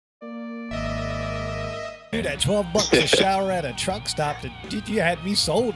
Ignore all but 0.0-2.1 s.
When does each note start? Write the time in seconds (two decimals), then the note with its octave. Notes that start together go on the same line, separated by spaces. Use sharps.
0.22 A#3 D5
0.71 G#1 D#5 E5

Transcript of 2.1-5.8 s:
Dude, at 12 bucks a shower at a truck stop, dude, you had me sold.